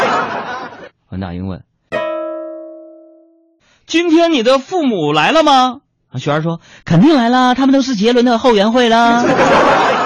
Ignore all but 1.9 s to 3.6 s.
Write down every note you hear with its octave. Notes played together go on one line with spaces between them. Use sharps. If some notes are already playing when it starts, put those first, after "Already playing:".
E4 C#5 D#5 E5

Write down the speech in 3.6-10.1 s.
：“今天你的父母来了吗？”啊，学儿说：“肯定来了，他们都是杰伦的后援会了。”